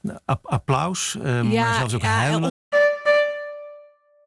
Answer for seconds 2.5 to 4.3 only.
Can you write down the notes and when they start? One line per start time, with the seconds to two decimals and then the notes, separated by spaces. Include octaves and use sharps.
2.73 D5
3.06 D5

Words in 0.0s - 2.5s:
applaus, uh, ja, maar zelfs ook ja, huilen.